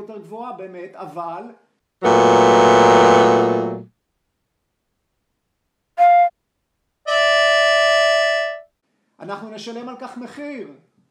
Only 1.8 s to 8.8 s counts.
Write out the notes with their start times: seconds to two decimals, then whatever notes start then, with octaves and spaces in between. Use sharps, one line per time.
2.03 A#2 F#3 A3 B3
5.99 F5
7.08 D5 E5